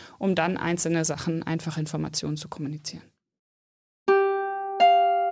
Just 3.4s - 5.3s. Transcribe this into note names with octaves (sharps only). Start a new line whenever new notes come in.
G4
F5